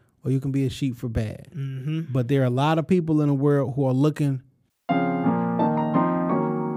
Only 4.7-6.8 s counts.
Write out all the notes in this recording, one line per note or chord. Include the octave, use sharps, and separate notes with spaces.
C#3 F3 C4 F5
A#2 F3 A#3
D#3 A#3 D#4 A5
A#5
F3 C4 D#4 C6
D#3 F#3 A#3 C#4 C#6